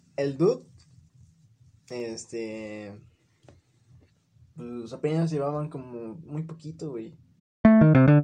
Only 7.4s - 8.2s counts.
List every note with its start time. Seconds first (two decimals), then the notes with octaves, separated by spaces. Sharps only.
7.65 A3
7.81 D#3
7.95 C3
8.08 D3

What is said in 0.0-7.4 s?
El dude. Este. Pues apenas llevaban como muy poquito, güey.